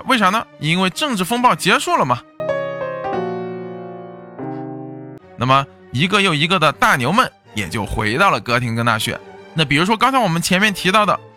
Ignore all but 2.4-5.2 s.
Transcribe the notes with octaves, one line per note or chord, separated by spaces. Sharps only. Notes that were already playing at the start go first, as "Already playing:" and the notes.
Already playing: C3 E3 D#5
C#5
C5
G4
A#2 F3 F#4
C3 D#3